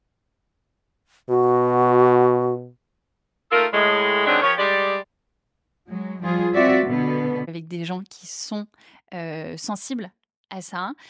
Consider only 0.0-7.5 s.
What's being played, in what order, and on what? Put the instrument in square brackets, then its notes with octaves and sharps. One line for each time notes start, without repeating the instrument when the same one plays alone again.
[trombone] B2 [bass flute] F#4
[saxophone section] A3 D#4 F4 A4 A#4
A2 G#3
D3 D#3 F#3 G#3 C4 D4
F3 G4 A#4 C#5
G3 G#3 D5
[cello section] F#3 G#3
F3 G3 F4 G#4
C4 F4 F#4 D5 E5
B2 D3 B3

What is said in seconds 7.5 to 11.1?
avec des gens qui sont sensibles à ça,